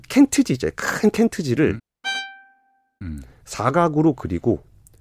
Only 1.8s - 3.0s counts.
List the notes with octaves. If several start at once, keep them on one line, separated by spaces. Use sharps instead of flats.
G5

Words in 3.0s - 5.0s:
음. 사각으로 그리고